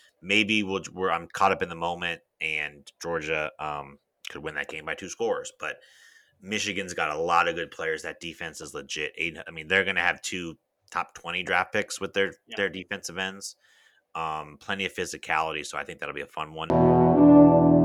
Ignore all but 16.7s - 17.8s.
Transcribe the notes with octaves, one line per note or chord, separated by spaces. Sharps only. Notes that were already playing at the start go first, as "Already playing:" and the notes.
Already playing: E2 B2
E2 B2 D4